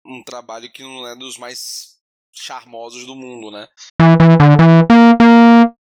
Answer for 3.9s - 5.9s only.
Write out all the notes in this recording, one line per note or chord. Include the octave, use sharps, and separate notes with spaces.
E3
E3
D3
E3
A#3
A#3